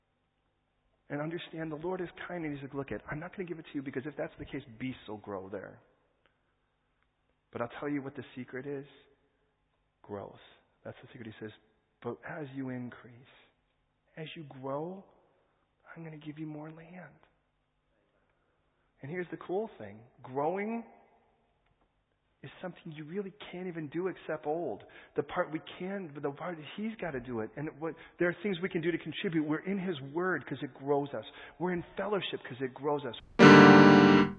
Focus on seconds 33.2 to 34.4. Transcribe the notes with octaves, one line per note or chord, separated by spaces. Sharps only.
G#2 D3 D#3 G3 A#3